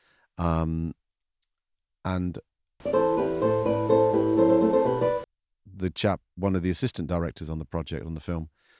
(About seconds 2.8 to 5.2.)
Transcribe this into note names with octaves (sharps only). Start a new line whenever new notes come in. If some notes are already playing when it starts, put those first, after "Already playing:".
D5
E3 A4 C5
E2 G4 B4
A2 A4 C5
A2 B4 D5
A2 A4 C5
A2 G4 B4
F#3 A4 C5
A4 C5
A3 A4 C5
A4 C5
B2 G4 B4
B4 D5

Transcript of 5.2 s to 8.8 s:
the chap, one of the assistant directors on the project on the film,